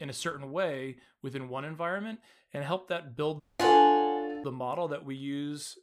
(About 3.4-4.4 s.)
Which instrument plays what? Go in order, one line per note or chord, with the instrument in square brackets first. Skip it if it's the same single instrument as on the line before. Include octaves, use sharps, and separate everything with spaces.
[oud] D4 [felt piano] F4 A4 [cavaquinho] C#5 F#5 G#5